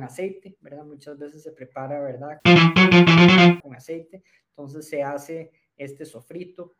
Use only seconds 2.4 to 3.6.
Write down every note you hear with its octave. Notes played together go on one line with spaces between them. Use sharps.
F3
E3
F#3
F3
E3
F3
F#3
F3